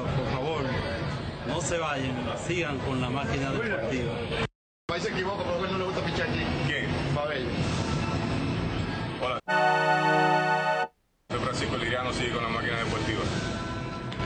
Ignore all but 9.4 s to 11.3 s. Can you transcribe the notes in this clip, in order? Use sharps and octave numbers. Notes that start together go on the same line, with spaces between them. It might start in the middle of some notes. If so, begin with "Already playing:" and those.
D#3 F#3 D#5 F#5 A5 F#6